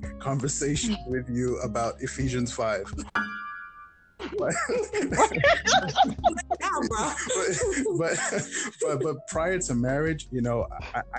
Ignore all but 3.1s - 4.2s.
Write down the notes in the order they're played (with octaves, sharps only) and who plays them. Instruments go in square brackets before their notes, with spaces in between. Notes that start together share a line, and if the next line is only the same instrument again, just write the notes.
[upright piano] D6 F6 F#6 G#6